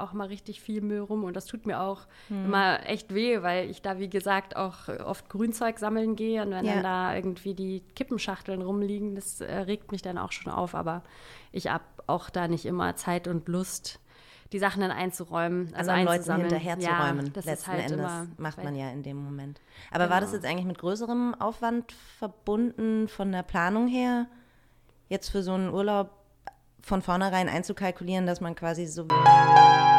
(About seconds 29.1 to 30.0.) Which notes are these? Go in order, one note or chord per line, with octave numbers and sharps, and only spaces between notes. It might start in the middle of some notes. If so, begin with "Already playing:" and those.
Already playing: C3 D#3 B5
G#5
G5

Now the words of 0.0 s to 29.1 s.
auch mal richtig viel Müll rum und das tut mir auch hm. immer echt weh, weil ich da, wie gesagt, auch oft Grünzeug sammeln gehe und wenn ja. dann da irgendwie die Kippenschachteln rumliegen, das äh, regt mich dann auch schon auf, aber ich habe auch da nicht immer Zeit und Lust, die Sachen dann einzuräumen. Also, Also, an Leuten hinterherzuräumen. Ja, das Letzten halt Endes macht man ja in dem Moment. Aber war das Genau. jetzt eigentlich mit größerem Aufwand verbunden von der Planung her, jetzt für so einen Urlaub von vornherein einzukalkulieren, dass man quasi so